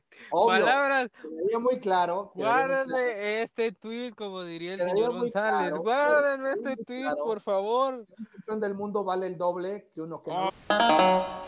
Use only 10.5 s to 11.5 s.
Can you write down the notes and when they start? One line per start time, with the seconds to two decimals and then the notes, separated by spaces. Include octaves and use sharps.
10.70 G#3
10.80 A#3
10.89 D#3
10.99 F#3